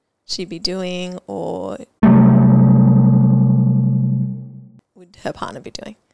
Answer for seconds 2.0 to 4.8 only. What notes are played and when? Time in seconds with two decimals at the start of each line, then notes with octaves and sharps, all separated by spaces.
2.03 C3 F#3 G3 A3